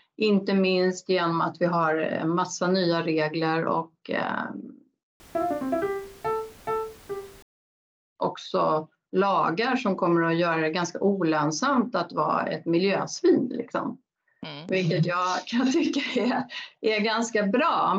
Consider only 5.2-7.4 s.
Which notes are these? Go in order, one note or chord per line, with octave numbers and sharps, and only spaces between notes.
E4
F4
D4
C4
E4
G4
A4
A4
G4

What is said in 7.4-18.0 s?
också lagar som kommer att göra det ganska olönsamt att vara ett miljösvin. Liksom. Mm. Vilket jag kan tycka är, är ganska bra.